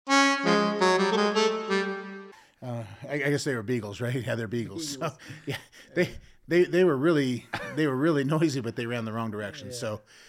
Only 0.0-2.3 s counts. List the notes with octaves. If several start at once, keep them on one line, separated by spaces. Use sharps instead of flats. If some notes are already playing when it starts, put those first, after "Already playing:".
C#4
F3 G#3
F#3
G3
A3
G#3
A3
G3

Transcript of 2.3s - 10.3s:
Uh, I, I guess they were beagles, right? Yeah, they're beagles. So, yeah, they they they were really they were really noisy, but they ran the wrong direction. So,